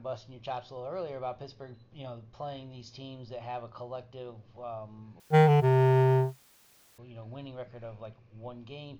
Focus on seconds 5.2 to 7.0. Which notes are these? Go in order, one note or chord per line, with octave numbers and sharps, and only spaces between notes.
D#3
D3
C3